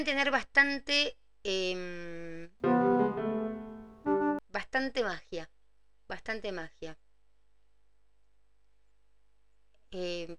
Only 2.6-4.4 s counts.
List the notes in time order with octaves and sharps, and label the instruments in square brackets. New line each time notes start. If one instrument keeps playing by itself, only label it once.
[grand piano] F3 [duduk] B3
[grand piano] G3
G#3
A3
[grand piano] G3 [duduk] D4
[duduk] D4